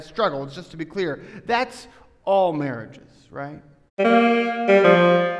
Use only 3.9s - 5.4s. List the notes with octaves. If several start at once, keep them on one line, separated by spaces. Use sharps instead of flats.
G3
A#3
G3
F3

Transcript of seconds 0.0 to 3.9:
struggles, just to be clear, that's all marriages, right?